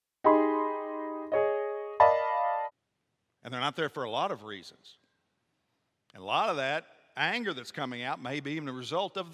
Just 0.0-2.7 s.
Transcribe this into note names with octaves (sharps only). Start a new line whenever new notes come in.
D#4 G4 G#4 D#5 B5 C6
G#4 C#5 D#5
A#4 D5 D#5 F5 A5 B5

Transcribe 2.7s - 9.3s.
And they're not there for a lot of reasons. And a lot of that anger that's coming out may be even a result of